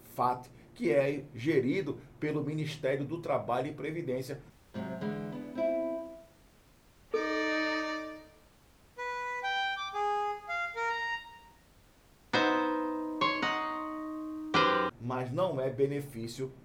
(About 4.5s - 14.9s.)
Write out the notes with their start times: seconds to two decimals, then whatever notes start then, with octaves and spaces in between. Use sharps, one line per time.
4.74 G#2 C3 E3 F#3
5.01 D3 E3 G#3
5.32 B3 D4
5.55 C4 E4
7.14 D#4 A4 D5
8.98 B4
9.43 G5
9.77 D6
9.94 G#4
10.49 F5
10.76 A#4
10.89 A#5
12.33 B3 D#4 C5 E5
13.21 C#5 C6 C#6
13.42 D#4 F#5
14.54 F#2 G4 B4 C5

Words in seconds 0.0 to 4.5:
FAT, que é gerido pelo Ministério do Trabalho e Previdência,